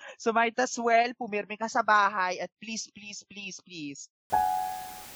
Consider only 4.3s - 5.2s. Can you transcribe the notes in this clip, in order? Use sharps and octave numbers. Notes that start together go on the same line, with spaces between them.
F#5 G#5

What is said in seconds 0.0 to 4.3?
So might as well, pumirmi ka sa bahay at please, please, please, please,